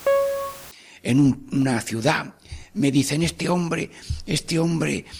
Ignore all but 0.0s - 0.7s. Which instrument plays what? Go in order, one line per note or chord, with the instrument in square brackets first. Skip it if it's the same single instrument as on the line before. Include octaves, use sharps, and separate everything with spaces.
[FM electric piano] C#5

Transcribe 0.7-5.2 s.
En una ciudad me dicen, este hombre, este hombre,